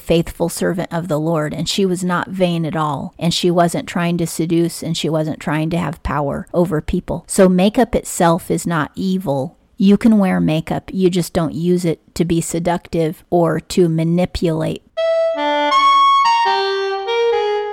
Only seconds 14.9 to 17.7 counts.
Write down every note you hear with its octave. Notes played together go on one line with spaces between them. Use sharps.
E5
D4
C#6
A#5
G4
A#4
G#4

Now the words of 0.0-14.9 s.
faithful servant of the Lord, and she was not vain at all, and she wasn't trying to seduce, and she wasn't trying to have power over people. So, makeup itself is not evil. You can wear makeup, you just don't use it to be seductive or to manipulate